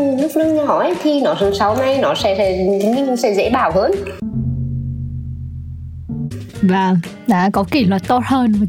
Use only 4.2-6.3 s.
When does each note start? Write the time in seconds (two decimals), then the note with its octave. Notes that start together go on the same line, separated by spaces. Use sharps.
4.22 A3
4.33 E1 E2 C3 A#3
6.09 D3 A#3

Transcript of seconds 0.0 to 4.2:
lúc lúc nhỏ ấy thì nó sau này nó sẽ, sẽ mình sẽ dễ bảo hơn.